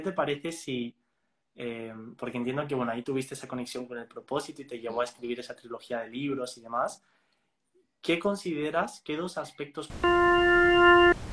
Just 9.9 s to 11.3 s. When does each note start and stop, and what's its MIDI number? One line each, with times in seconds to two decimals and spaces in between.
10.04 11.12 65